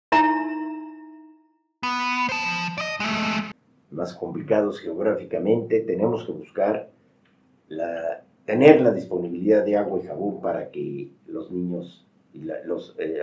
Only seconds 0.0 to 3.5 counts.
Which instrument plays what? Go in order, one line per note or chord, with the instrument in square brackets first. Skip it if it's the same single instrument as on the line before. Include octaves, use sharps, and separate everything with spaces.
[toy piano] D#4 E4 E5 A#5
[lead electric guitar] B3
C5 A5
F3
D5 D#5
G#3 A3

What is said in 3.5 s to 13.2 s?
más complicados geográficamente, tenemos que buscar la, tener la disponibilidad de agua y jabón para que los niños y los eh,